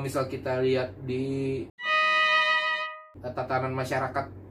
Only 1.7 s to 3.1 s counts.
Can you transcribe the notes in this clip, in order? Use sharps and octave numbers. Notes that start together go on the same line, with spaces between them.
D#5 B5